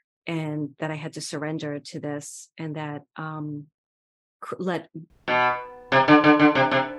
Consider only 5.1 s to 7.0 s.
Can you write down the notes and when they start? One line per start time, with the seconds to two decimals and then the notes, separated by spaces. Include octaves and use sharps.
5.28 B2
5.92 C3
6.08 D3
6.24 D3
6.39 D3
6.55 C3
6.71 C3